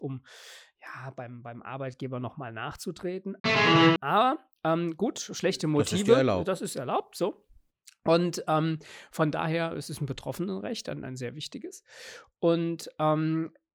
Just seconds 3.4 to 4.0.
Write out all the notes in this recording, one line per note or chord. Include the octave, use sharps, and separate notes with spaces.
A3
G#3
E3
E3